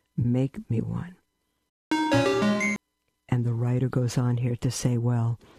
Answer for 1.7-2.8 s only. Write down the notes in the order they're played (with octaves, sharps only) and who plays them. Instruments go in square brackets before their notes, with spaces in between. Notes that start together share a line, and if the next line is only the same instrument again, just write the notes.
[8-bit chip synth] D#4
A#2 C#4 C#5
G4
G#3
C7 C#7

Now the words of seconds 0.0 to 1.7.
make me one.